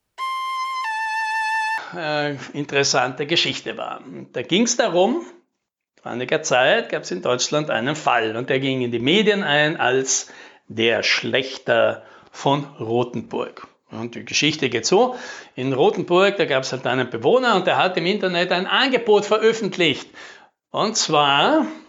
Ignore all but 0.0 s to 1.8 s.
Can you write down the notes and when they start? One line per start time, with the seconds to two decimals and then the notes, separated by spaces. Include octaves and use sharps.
0.19 C6
0.84 A5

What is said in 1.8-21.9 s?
äh, interessante Geschichte war. Da ging es darum, vor einiger Zeit gab es in Deutschland einen Fall und der ging in die Medien ein als der Schlechter von Rothenburg. Und die Geschichte geht so, in Rothenburg, da gab es halt einen Bewohner und der hat im Internet ein Angebot veröffentlicht. Und zwar